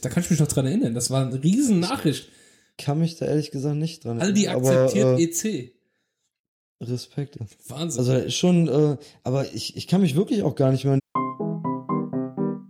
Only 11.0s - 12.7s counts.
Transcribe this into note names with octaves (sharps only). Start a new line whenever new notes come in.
C3 C6
E3 G#3
C3 B5
D#3 G3 B3 C6
C3
D#3 G3 B3